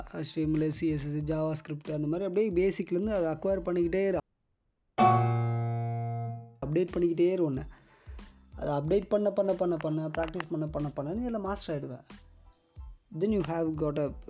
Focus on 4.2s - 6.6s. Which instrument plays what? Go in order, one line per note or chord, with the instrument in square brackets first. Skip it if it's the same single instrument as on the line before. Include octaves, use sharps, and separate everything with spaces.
[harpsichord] A#2 [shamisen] F#3 F#4 F#5